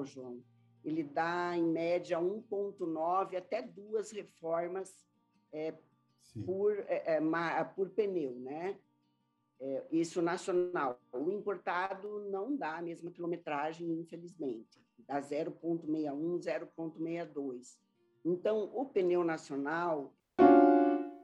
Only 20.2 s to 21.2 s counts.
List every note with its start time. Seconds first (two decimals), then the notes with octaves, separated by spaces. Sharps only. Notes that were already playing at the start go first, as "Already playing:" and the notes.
20.39 C#4 D4 F4 F#4